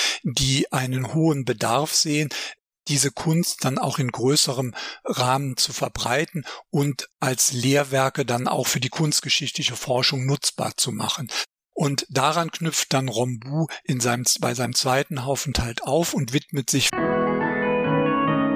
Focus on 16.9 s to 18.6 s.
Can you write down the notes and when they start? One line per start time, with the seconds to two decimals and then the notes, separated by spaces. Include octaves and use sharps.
16.93 F#4
16.97 E3 G#3 B3 E4
17.13 F#4
17.27 G#4
17.41 E3 G#3 B3 A4
17.62 B4
17.84 D#3 A3 C#4 B4
18.06 C#5
18.27 D#3 A3 C#4 D#5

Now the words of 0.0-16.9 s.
die einen hohen Bedarf sehen, diese Kunst dann auch in größerem Rahmen zu verbreiten und als Lehrwerke dann auch für die kunstgeschichtliche Forschung nutzbar zu machen. Und daran knüpft dann Rombu in seinem, bei seinem zweiten Aufenthalt auf und widmet sich